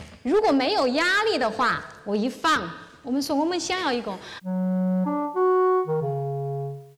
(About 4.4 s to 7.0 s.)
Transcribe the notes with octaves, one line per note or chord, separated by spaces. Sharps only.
F#3
D4
F#4
D#3
C#3